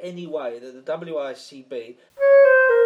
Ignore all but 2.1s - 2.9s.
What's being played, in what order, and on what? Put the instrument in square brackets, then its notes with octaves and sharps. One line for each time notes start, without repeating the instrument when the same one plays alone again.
[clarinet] C#5
C5
A#4